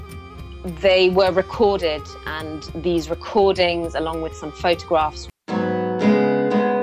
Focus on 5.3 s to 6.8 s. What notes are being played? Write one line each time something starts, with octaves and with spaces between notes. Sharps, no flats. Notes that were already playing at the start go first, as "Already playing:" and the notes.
G#2 F#3 B3 F#4
D2 C#3 G#3 B3
D2 C#3 G#3 B3